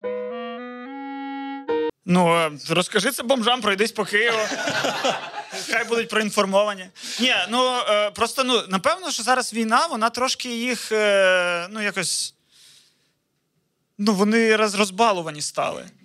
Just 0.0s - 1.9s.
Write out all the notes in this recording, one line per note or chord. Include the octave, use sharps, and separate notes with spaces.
G#3 B4
A#3
B3
C#4
D#4 A#4